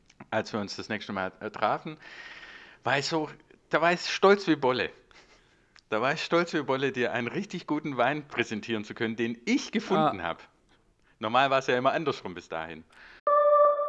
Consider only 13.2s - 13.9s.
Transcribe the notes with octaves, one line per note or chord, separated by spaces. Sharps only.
D5